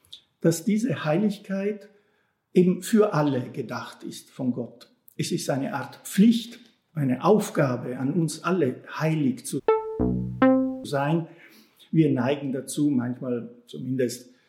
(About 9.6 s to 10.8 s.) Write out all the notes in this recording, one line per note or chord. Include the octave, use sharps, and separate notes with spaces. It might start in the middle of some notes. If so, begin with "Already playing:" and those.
A4
B1
C4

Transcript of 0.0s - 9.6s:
dass diese Heiligkeit eben für alle gedacht ist von Gott. Es ist eine Art Pflicht, eine Aufgabe an uns alle, heilig zu